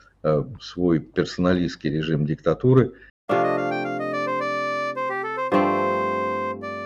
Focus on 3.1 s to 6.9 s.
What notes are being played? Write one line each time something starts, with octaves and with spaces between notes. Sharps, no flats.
C3 F3 A3 D4 F5
D#5
F5
G5
F5
D#5
D5
C5
D5
C5
G4
A4
C5
G2 F3 A3 C4 C5
D5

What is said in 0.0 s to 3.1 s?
э, свой персоналистский режим диктатуры.